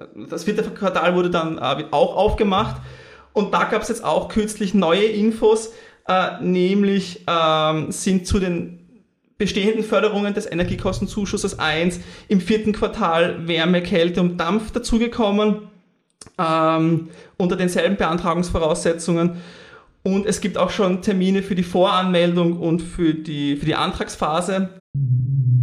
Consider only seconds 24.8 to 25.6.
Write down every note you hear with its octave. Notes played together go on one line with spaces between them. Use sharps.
C#3
B2
B2
C#3
B2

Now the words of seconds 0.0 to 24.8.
das vierte Quartal wurde dann äh, auch aufgemacht. Und da gab es jetzt auch kürzlich neue Infos, äh, nämlich ähm, sind zu den bestehenden Förderungen des Energiekostenzuschusses 1 im vierten Quartal Wärme, Kälte und Dampf dazugekommen, ähm, unter denselben Beantragungsvoraussetzungen. Und es gibt auch schon Termine für die Voranmeldung und für die, für die Antragsphase.